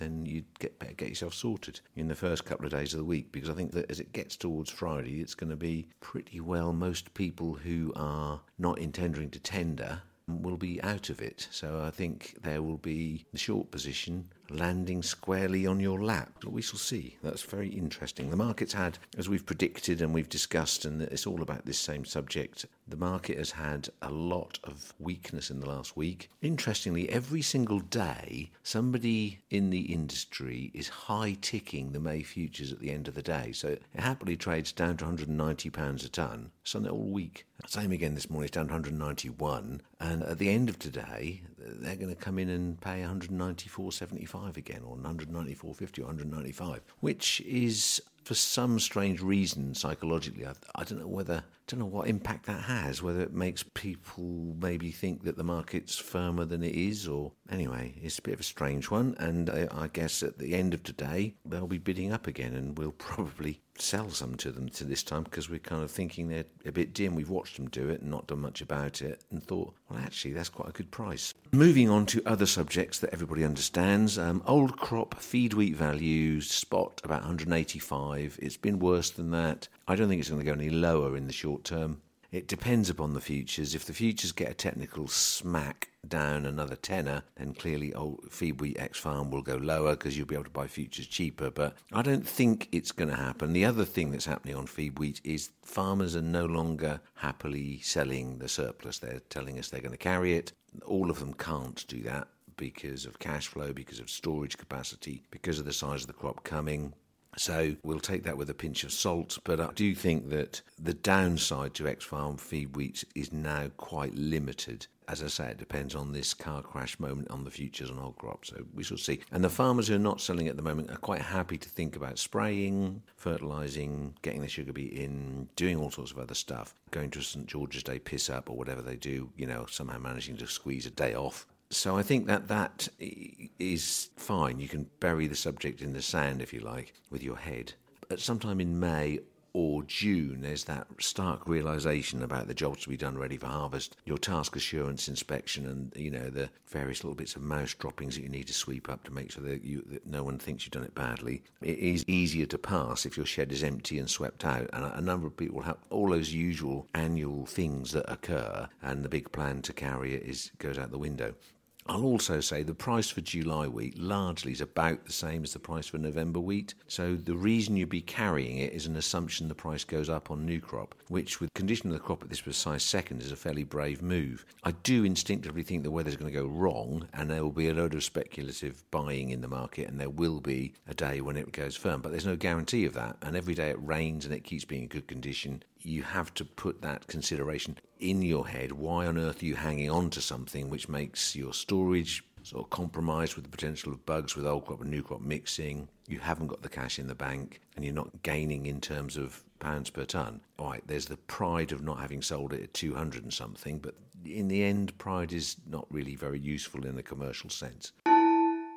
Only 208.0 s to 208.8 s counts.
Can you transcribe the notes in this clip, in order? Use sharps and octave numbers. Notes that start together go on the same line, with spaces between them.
E4 A5